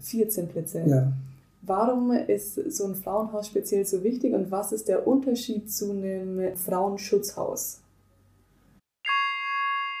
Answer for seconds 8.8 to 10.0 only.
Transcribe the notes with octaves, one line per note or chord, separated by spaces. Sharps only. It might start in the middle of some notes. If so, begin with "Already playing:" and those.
C#6 G#6 C7 F7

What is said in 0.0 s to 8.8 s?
14 Plätze. Ja. Warum ist so ein Frauenhaus speziell so wichtig und was ist der Unterschied zu einem Frauenschutzhaus?